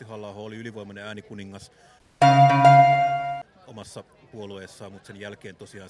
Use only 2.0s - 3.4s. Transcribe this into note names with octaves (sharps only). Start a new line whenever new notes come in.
C#3 F5
C#3
F5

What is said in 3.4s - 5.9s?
omassa puolueessaan, mutta sen jälkeen tosiaan